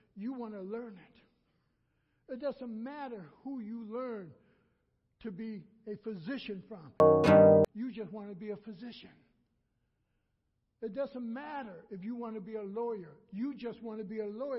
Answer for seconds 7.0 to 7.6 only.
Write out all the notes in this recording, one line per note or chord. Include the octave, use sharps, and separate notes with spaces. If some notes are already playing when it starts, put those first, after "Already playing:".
Already playing: F#2 D#3 F#3 F#4
G2 D#3 G3 B3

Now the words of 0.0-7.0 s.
You want to learn it. It doesn't matter who you learn to be a physician from.